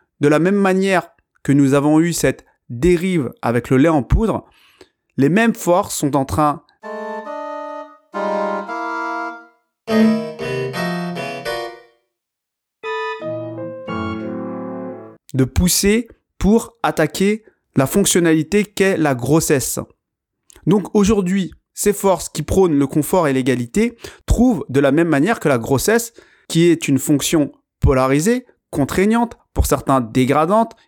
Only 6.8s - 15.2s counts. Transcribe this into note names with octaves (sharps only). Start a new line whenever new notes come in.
G#3 A3 A5
D4 D#5
G3 G#3 D#4 F4
A#3 E4 F5
D2 A2 A3 D#4 G#4 D#5
D#3 E4
D#2 C3 B3
F3 D#4 F#4 D#5 E5
C#3 E3 B3
F4 F#4 A#4 B4 D5
A4 B5 D#6 A6
A#2 E3 D#5
C5
F#2 A2 E3 C#6 F6
F#3 C4